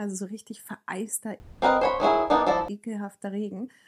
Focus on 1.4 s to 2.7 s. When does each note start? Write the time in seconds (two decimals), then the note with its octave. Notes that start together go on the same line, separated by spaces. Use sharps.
1.62 C4 A#4 B4 D#5
1.81 C5 C#5 B5
2.00 D#3 F#3 E4 G#4
2.30 E3 A#3 B3 D4 D#4
2.47 F3 E4 A4 D5